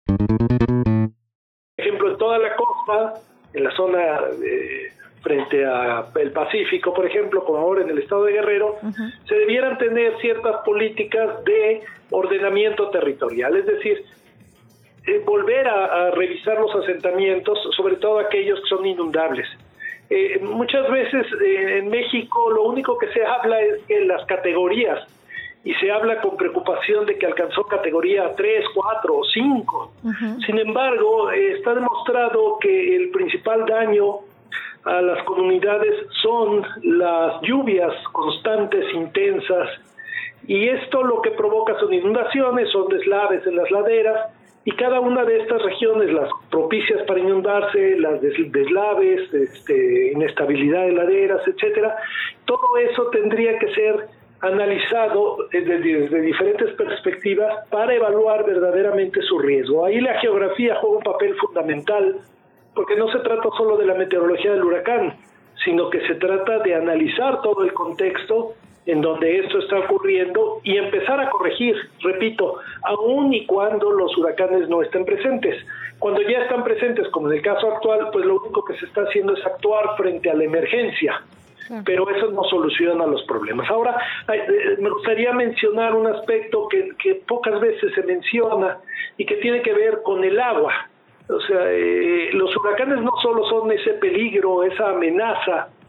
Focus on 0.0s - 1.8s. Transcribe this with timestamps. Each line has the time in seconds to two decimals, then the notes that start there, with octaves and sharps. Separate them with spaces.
0.09 G2
0.20 G#2
0.29 A2
0.40 A#2
0.50 B2
0.60 A#2
0.68 B2
0.86 A2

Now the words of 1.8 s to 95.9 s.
ejemplo, en toda la costa en la zona frente a el Pacífico, por ejemplo, como ahora en el estado de Guerrero, se debieran tener ciertas políticas de ordenamiento territorial, es decir, eh, volver a, revisar los asentamientos, sobre todo aquellos que son inundables. Eh, muchas veces eh, en México lo único que se habla es que las categorías y se habla con preocupación de que alcanzó categoría 3, 4 o 5. Sin embargo, está demostrado que el principal daño a las comunidades son las lluvias constantes, intensas, y esto lo que provoca son inundaciones, son deslaves en las laderas, y cada una de estas regiones, las propicias para inundarse, las deslaves, este, inestabilidad de laderas, etcétera, todo eso tendría que ser analizado desde, desde, diferentes perspectivas para evaluar verdaderamente su riesgo. Ahí la geografía juega un papel fundamental porque no se trata solo de la meteorología del huracán, sino que se trata de analizar todo el contexto en donde esto está ocurriendo y empezar a corregir, repito, aun y cuando los huracanes no estén presentes. Cuando ya están presentes, como en el caso actual, pues lo único que se está haciendo es actuar frente a la emergencia pero eso no soluciona los problemas. Ahora, eh, me gustaría mencionar un aspecto que, pocas veces se menciona y que tiene que ver con el agua. O sea, eh, los huracanes no solo son ese peligro, esa amenaza